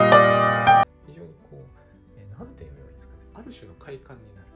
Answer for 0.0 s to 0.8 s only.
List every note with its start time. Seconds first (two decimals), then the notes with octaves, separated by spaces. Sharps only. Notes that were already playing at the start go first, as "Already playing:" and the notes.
Already playing: A#2 G3 D#5 F5
0.12 D5
0.67 G5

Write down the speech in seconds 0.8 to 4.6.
非常にこう何、えー、て言えばいいんですかねある種の快感になる。